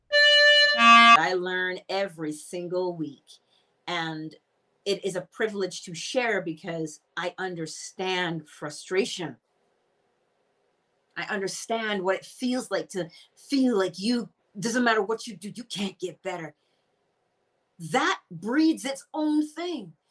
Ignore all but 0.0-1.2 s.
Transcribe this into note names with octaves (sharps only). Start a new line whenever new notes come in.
D5
A#3